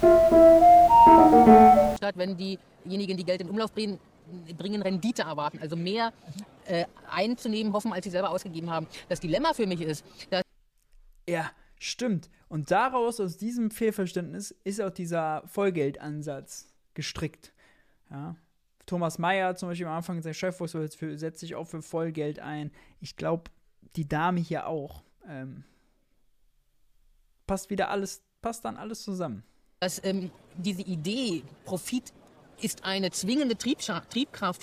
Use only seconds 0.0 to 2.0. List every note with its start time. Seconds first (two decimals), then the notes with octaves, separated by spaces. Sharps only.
0.02 F4 E5
0.31 E4 E5
0.60 F5
0.89 A#5
1.07 E4
1.18 D#4 F#5
1.32 A#3 F#5
1.46 A3 F#5
1.76 D5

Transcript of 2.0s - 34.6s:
statt, wenn diejenigen, die Geld in Umlauf bringen, bringen Rendite erwarten, also mehr äh, einzunehmen hoffen, als sie selber ausgegeben haben. Das Dilemma für mich ist, dass ja, Stimmt. Und daraus, aus diesem Fehlverständnis, ist auch dieser Vollgeldansatz gestrickt. Ja. Thomas Mayer zum Beispiel am Anfang, sein Chef, setzt sich auch für Vollgeld ein. Ich glaube, die Dame hier auch. Ähm, passt wieder alles, passt dann alles zusammen. Dass ähm, diese Idee, Profit ist eine zwingende Triebkraft